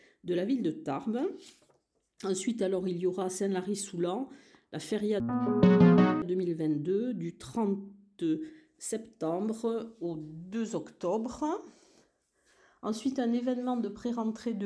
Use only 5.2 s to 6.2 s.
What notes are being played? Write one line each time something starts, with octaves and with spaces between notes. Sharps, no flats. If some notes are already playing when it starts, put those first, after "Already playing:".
Already playing: A#2
B3
G#3
F#3 G#3
B2 F3
F#3 D#4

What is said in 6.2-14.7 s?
2022 du 30 septembre au 2 octobre. Ensuite, un événement de pré-rentrée de